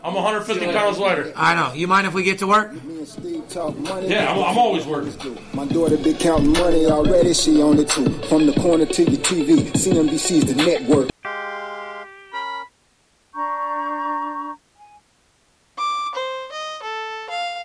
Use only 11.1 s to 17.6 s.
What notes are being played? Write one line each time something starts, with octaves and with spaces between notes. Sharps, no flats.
G#3 G4 F5 C6
C#4 A#4 B5
D4 A#5 C#6 G6
G#5
D6
C5
D#5
A4
F5